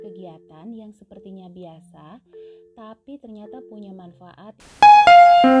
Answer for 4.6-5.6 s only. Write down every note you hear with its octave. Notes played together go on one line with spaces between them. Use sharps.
G#5
F5
C4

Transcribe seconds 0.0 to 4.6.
kegiatan yang sepertinya biasa, tapi ternyata punya manfaat